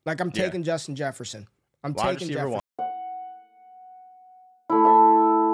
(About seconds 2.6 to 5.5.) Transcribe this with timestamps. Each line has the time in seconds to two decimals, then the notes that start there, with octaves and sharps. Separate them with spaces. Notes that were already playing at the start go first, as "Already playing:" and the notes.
2.79 F#5
4.70 A3 E4
4.85 E5 A5